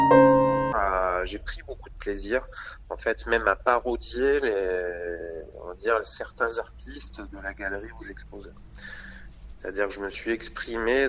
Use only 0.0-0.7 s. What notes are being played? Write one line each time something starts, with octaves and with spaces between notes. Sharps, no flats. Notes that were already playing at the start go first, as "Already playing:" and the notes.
Already playing: C#3 A#5
C#3 C5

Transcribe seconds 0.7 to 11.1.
à, j'ai pris beaucoup de plaisir, en fait, même à parodier les, on va dire, certains artistes de la galerie où j'exposais. C'est-à-dire que je me suis exprimé